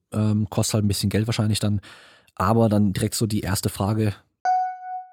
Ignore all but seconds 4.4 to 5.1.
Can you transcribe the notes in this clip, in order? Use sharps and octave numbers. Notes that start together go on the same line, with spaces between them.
F#5